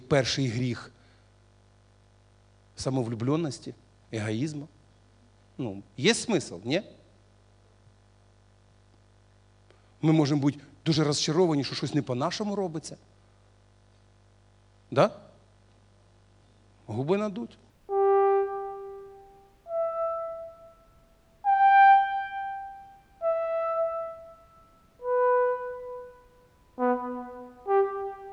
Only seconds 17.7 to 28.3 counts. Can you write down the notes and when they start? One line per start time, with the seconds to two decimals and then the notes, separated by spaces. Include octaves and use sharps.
17.91 G4
19.69 E5
21.46 G5
23.24 E5
25.02 B4
26.79 B3
27.68 G4